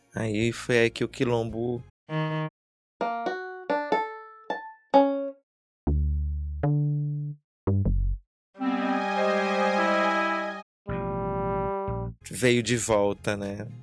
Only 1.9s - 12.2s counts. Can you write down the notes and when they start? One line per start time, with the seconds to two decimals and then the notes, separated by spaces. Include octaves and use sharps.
2.10 D#3
3.01 A#3
3.26 F#4
3.70 D4
3.92 A4
4.50 A5
4.94 C#4
5.87 D2
6.63 D3
7.67 G2
7.86 F#1
8.60 G3 B3 C4 D#5 G#5
9.16 G#3 G4 C5
9.78 E4
10.89 A1 B2 F3 G3
11.88 A#1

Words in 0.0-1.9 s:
Aí foi aí que o quilombo